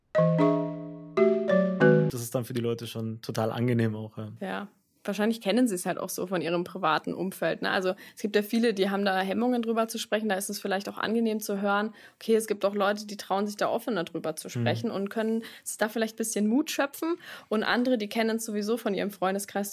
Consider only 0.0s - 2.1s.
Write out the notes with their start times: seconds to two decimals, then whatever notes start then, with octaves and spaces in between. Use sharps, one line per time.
0.15 E3 D#5
0.39 D4 G#4 E5 C#6
1.17 A3 F#4 G4 E5
1.48 F#3 C#5 D5
1.80 D#3 G#3 C4 F#4 B4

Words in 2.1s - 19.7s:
das ist dann für die Leute schon total angenehm auch. Ja. ja wahrscheinlich kennen sie es halt auch so von ihrem privaten Umfeld. Ne? Also es gibt ja viele, die haben da Hemmungen drüber zu sprechen. Da ist es vielleicht auch angenehm zu hören. Okay, es gibt auch Leute, die trauen sich da offener drüber zu sprechen mhm. und können da vielleicht bisschen Mut schöpfen. Und andere, die kennen es sowieso von ihrem Freundeskreis